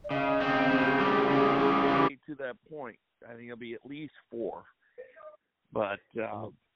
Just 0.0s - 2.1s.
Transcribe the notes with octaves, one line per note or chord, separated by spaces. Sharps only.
D5
C#3 D#5
C4
C#3 G#4
G4
G#4
G3
C#3
G3
E3 G4